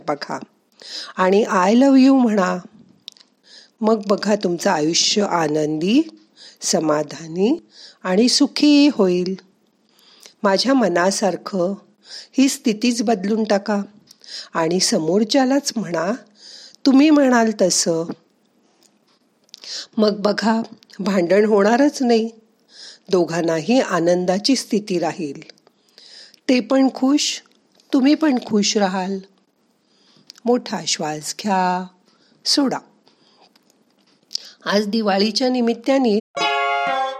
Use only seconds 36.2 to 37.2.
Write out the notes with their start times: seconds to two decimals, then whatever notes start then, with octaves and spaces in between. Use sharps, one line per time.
36.37 G#4 C#5 F5
36.87 C4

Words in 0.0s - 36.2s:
बघा आणि आय लव यू म्हणा. मग बघा तुमचं आयुष्य आनंदी समाधानी आणि सुखी होईल. माझ्या मनासारखं ही स्थितीच बदलून टाका. आणि समोरच्यालाच म्हणा तुम्ही म्हणाल तसं. मग बघा भांडण होणारच नाही. दोघांनाही आनंदाची स्थिती राहील. ते पण खुश तुम्ही पण खुश राहाल. मोठा श्वास घ्या. सोडा. आज दिवाळीच्या निमित्ताने